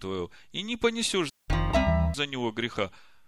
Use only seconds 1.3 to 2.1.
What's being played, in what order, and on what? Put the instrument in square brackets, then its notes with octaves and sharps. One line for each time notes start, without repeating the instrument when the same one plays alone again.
[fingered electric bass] F1 [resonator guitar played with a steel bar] D#3 F3
[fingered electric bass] C2 C4 [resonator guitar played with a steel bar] G3 E5 A#5
[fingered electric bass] D#2 E3